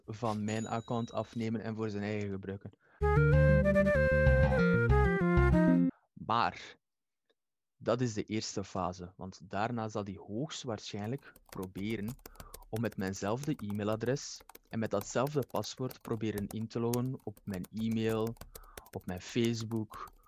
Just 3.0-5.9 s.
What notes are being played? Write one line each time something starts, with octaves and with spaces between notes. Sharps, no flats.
D2 G#4
D3 A#4
D2 C5
G3
D2 D5
D5
D2
D5
D2 C5
D2
C2
C2
C5
F3 A#4
A#2
C2 G#4
F3 G4
F3 F4
C2
F3 D#4
C4